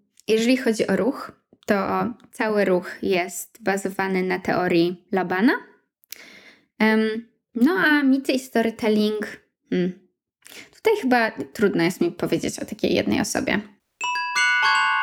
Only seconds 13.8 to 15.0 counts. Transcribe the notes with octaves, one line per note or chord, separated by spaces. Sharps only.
B5 E7
G#6
D6 F#6 C7 C#7 F7 F#7
A5 C6 C#6 G6 G#6
F7